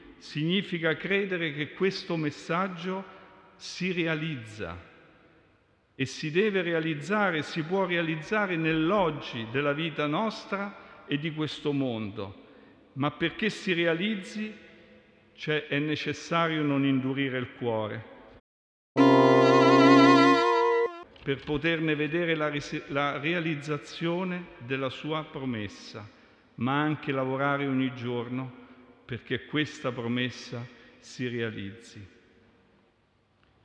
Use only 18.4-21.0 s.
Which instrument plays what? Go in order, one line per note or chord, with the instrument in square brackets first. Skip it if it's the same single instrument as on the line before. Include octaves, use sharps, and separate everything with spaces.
[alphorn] C3 [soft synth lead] C#4 [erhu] F4 [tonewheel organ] A#4 B5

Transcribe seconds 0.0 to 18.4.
significa credere che questo messaggio si realizza e si deve realizzare, si può realizzare nell'oggi della vita nostra e di questo mondo. Ma perché si realizzi cioè, è necessario non indurire il cuore